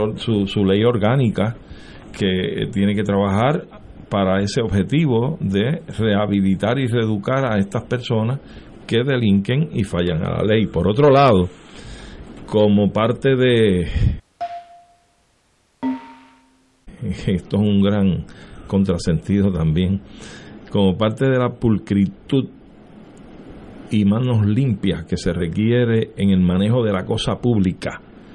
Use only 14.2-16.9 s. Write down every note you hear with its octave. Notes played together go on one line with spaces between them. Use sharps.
F5
C4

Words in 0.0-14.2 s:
su, su ley orgánica que tiene que trabajar para ese objetivo de rehabilitar y reeducar a estas personas que delinquen y fallan a la ley. Por otro lado, como parte de,